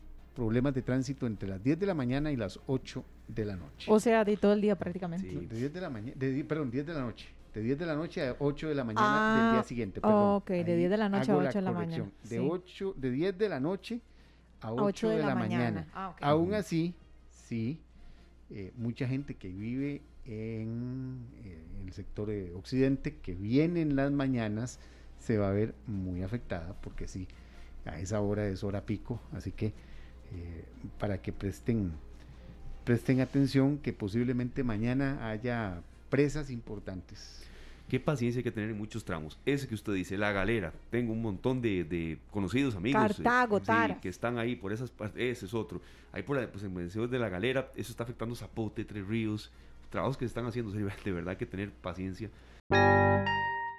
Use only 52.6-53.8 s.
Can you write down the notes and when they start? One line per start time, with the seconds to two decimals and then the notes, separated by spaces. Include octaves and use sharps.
52.70 G1 G3 G#5 A#6
53.26 A#5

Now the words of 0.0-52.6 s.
problemas de tránsito entre las 10 de la mañana y las 8 de la noche. O sea, de todo el día prácticamente. de 10 de la mañana, perdón, 10 de la noche. De 10 de la noche a 8 de la mañana del día ah, siguiente. Perdón. ok, de 10 de la noche a 8 de la mañana. De, 8, de 10 de la noche a 8, de, la, mañana. Ah, Aún así, sí, eh, mucha gente que vive en, eh, en el sector occidente, que viene en las mañanas, se va a ver muy afectada porque sí a esa hora es hora pico, así que eh, para que presten, presten atención que posiblemente mañana haya presas importantes. Qué paciencia hay que tener en muchos tramos. Ese que usted dice, la galera. Tengo un montón de, conocidos amigos Cartago, eh, que están ahí por esas partes. Ese es otro. Ahí por pues, en de la galera, eso está afectando Zapote, Tres Ríos. Trabajos que se están haciendo, de verdad hay que tener paciencia